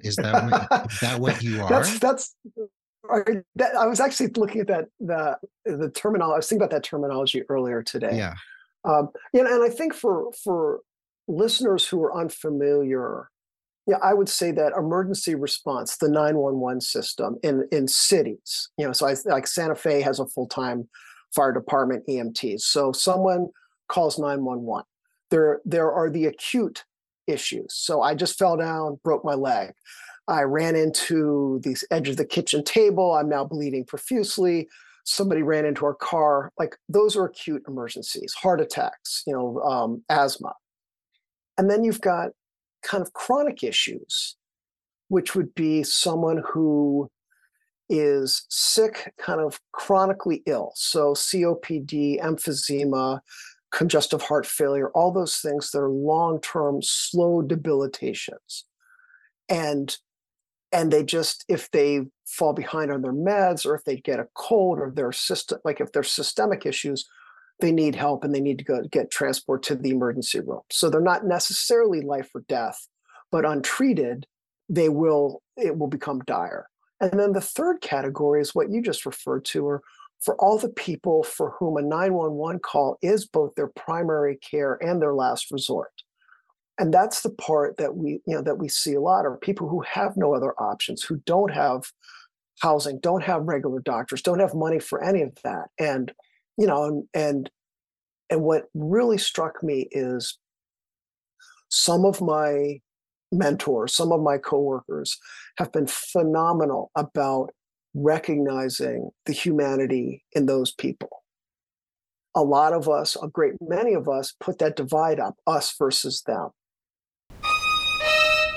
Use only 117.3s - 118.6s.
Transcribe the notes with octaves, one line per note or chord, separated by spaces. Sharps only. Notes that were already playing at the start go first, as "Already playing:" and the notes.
D#6
D#5 E6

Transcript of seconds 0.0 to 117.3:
Is that what, is that what you are? That's, that's, that, I was actually looking at that, the, the terminology, I was thinking about that terminology earlier today. Yeah. Um, know, and I think for, for listeners who are unfamiliar, yeah, I would say that emergency response, the 911 system in, in cities, you know, so I, like Santa Fe has a full time fire department EMTs. So someone calls 911. There, there are the acute issues. So I just fell down, broke my leg. I ran into the edge of the kitchen table. I'm now bleeding profusely. Somebody ran into our car. Like those are acute emergencies, heart attacks, you know, um, asthma. And then you've got kind of chronic issues, which would be someone who is sick, kind of chronically ill. So COPD, emphysema, congestive heart failure, all those things that are long-term slow debilitations. And and they just if they fall behind on their meds or if they get a cold or their system like if there's systemic issues they need help and they need to go get transport to the emergency room so they're not necessarily life or death but untreated they will it will become dire and then the third category is what you just referred to, or for all the people for whom a 911 call is both their primary care and their last resort. And that's the part that we, you know, that we see a lot are people who have no other options, who don't have housing, don't have regular doctors, don't have money for any of that. And, you know, and and, and what really struck me is some of my mentors, some of my coworkers have been phenomenal about recognizing the humanity in those people. A lot of us, a great many of us, put that divide up, us versus them.